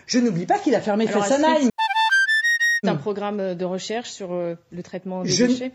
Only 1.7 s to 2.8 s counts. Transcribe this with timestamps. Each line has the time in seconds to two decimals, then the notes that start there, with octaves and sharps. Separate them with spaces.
1.78 A5
1.89 G5
1.94 A5
2.11 G6
2.27 A6
2.43 A#6
2.60 A#6